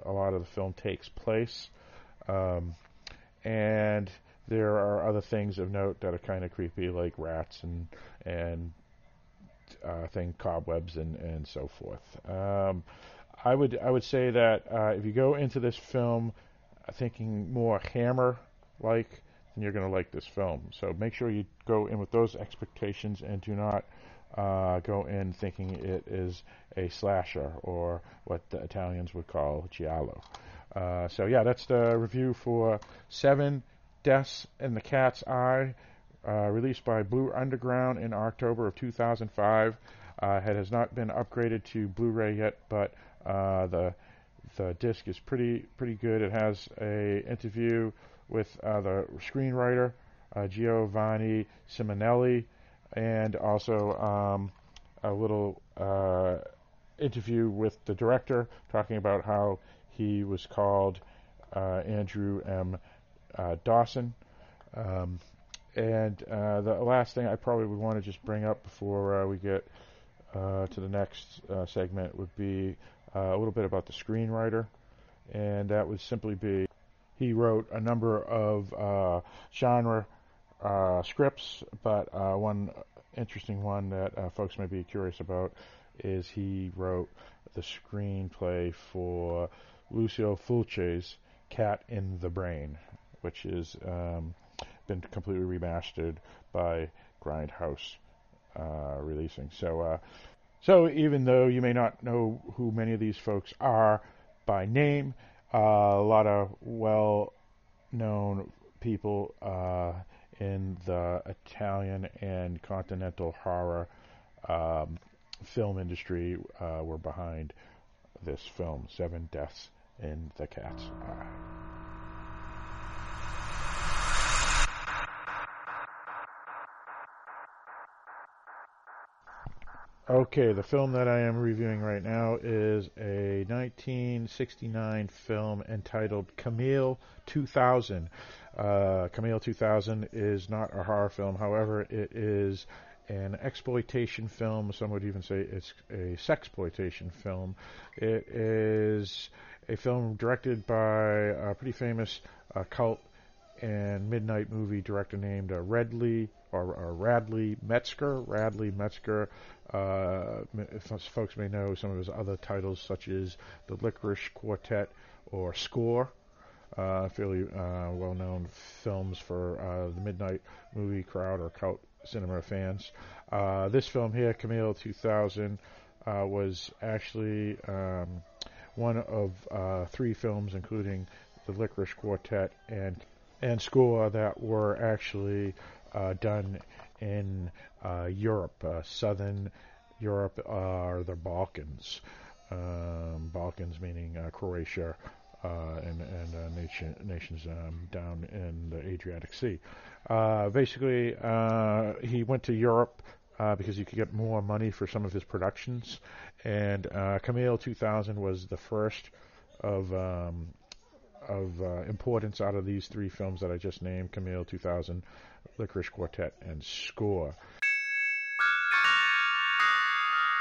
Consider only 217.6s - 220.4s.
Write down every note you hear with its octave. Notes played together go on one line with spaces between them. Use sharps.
G#6 C#7 E7
D6 F6 F#6 G#6
C#6 G6 A6 C#7 D#7
C#6 D6 F6 F#6 A#6 F7
D#6 F#6 G#6 A#6 C7
F6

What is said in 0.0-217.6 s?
a lot of the film takes place. Um, and there are other things of note that are kind of creepy, like rats and and uh, thing cobwebs and and so forth. Um, I would I would say that uh, if you go into this film thinking more Hammer like, then you're going to like this film. So make sure you go in with those expectations and do not uh, go in thinking it is a slasher or what the Italians would call giallo. Uh, so yeah, that's the review for Seven Deaths in the Cat's Eye, uh, released by Blue Underground in October of 2005. Uh, it has not been upgraded to Blu-ray yet, but uh, the the disc is pretty pretty good. It has a interview with uh, the screenwriter Giovanni Simonelli, and also um, a little uh, interview with the director talking about how he was called uh, Andrew M. Uh, Dawson. Um, and the last thing I probably would want to just bring up before we get to the next segment would be uh, a little bit about the screenwriter, and that would simply be he wrote a number of uh, genre uh, scripts, but uh, one interesting one that uh, folks may be curious about is he wrote the screenplay for Lucio Fulci's Cat in the Brain, which has um, been completely remastered by Grindhouse uh, releasing. So so even though you may not know who many of these folks are by name, uh, a lot of well-known people uh, in the Italian and continental horror um, film industry uh, were behind this film, Seven Deaths in the Cat's Eye. Okay, the film that I am reviewing right now is a 1969 film entitled Camille 2000. Uh, Camille 2000 is not a horror film, however, it is an exploitation film. Some would even say it's a sexploitation film. It is a film directed by a pretty famous uh, cult and midnight movie director named uh, Redley or, or, Radley Metzger. Radley Metzger. Uh, folks may know some of his other titles, such as The Lickerish Quartet or Score. Uh, fairly uh, well-known films for uh, the midnight movie crowd or cult cinema fans. Uh, this film here, Camille 2000, was actually um, one of three films, including The Lickerish Quartet and and Score that were actually uh, done in uh, Europe, uh, southern Europe, or the Balkans. Um, Balkans meaning Croatia, uh, and, and uh, nation, nations um, down in the Adriatic Sea. Uh, basically, he went to Europe because he could get more money for some of his productions, and Camille 2000 was the first of um, of uh, importance out of these three films that I just named: Camille 2000, Lickerish Quartet, and Score.